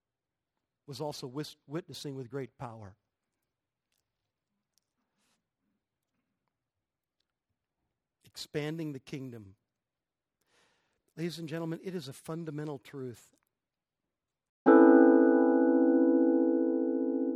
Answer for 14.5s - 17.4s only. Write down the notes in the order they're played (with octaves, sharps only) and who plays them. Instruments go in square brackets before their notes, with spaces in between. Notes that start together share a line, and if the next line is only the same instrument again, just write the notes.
[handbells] C4 C#4 E4 A4 B4